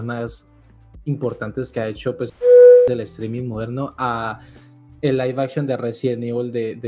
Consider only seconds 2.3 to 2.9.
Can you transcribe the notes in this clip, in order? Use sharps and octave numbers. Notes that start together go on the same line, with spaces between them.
B4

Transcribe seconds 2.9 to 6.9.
el streaming moderno, a el live action de Resident Evil de, de